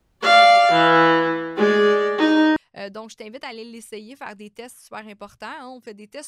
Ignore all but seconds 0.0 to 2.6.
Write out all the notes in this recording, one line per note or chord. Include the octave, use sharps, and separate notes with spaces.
D5 F5
E3
G#3 D5
D#4